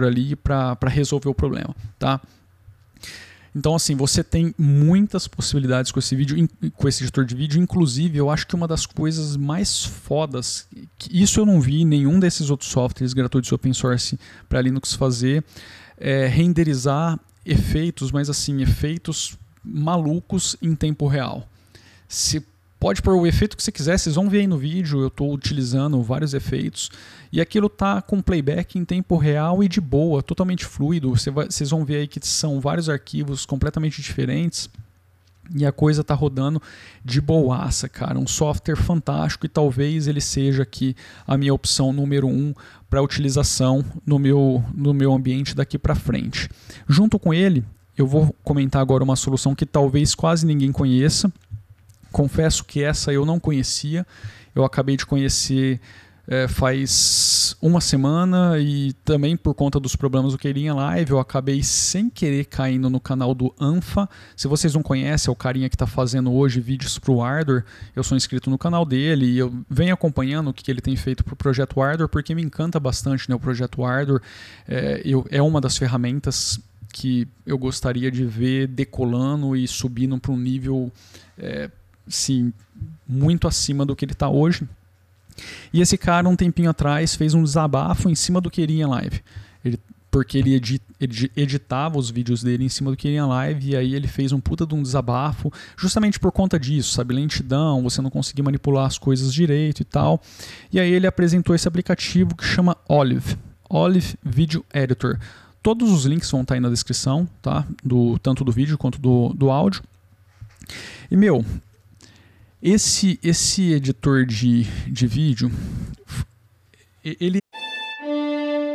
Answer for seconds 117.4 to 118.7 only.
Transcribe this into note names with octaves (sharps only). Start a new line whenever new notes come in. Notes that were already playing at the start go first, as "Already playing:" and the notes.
A5
D4